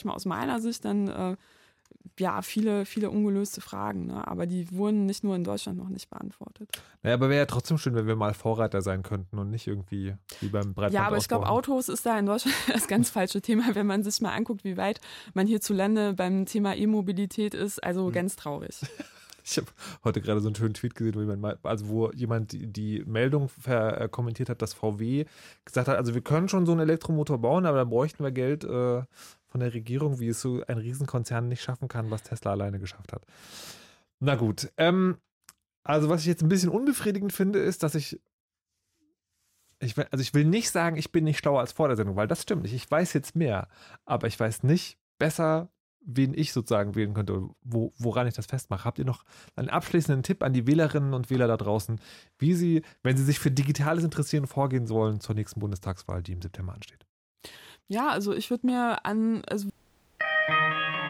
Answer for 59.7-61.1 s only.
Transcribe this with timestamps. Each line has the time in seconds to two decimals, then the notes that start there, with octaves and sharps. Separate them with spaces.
60.21 D#5 G5
60.48 D#3 D#5
60.71 C#5
60.94 D3 F3 C#5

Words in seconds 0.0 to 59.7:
ich mal, aus meiner Sicht dann äh, ja viele, viele ungelöste Fragen, ne? aber die wurden nicht nur in Deutschland noch nicht beantwortet. Naja, aber wäre ja trotzdem schön, wenn wir mal Vorreiter sein könnten und nicht irgendwie wie beim Breitband Ja, aber ich glaube, Autos ist da in Deutschland das ganz falsche Thema, wenn man sich mal anguckt, wie weit man hierzulande beim Thema E-Mobilität ist. Also ganz traurig. Ich habe heute gerade so einen schönen Tweet gesehen, wo jemand, also wo jemand die, die Meldung ver, äh, kommentiert hat, dass VW gesagt hat, also wir können schon so einen Elektromotor bauen, aber dann bräuchten wir Geld äh, von der Regierung, wie es so ein Riesenkonzern nicht schaffen kann, was Tesla alleine geschafft hat. Na gut, ähm, also was ich jetzt ein bisschen unbefriedigend finde, ist, dass ich ich, also ich will nicht sagen, ich bin nicht schlauer als vor der Sendung, weil das stimmt nicht. Ich weiß jetzt mehr, aber ich weiß nicht besser, wen ich sozusagen wählen könnte, wo, woran ich das festmache. Habt ihr noch einen abschließenden Tipp an die Wählerinnen und Wähler da draußen, wie sie, wenn sie sich für Digitales interessieren, vorgehen sollen zur nächsten Bundestagswahl, die im September ansteht? Ja, also ich würde mir an, also